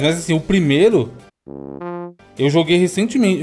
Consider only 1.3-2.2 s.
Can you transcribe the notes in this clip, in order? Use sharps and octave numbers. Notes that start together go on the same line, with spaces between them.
C#2
F3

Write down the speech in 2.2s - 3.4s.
eu joguei recentemente.